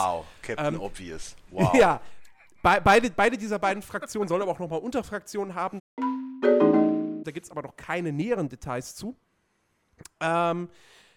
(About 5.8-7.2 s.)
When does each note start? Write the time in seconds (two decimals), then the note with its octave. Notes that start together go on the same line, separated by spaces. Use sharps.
5.98 C4 B5
6.42 B3 F#4 G#4 A4 C#5 D5
6.60 E3 A3 C#4 D#4 E4 G#4
6.73 A3 D#4 D#5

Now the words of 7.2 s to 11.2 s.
Da gibt es aber noch keine näheren Details zu. Ähm,